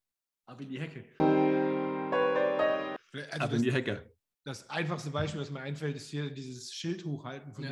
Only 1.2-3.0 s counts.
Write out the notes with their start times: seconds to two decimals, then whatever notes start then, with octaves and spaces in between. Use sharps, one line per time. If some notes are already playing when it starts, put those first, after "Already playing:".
Already playing: D#3 G3 C4 D#4 A#4 C5
2.12 B4 C#5
2.35 C5 D5
2.59 C#5 D#5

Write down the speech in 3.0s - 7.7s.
Also Ab in das, die Hecke. das einfachste Beispiel, was mir einfällt, ist hier dieses Schild hochhalten von Ja.